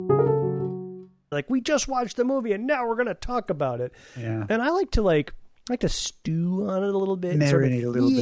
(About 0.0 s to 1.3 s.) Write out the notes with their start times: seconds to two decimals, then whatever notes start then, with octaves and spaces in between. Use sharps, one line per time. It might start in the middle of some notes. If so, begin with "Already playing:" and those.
Already playing: F#3
0.09 C#3 G#4
0.19 A#4
0.26 C#3 A4
0.42 F#3
0.59 F#3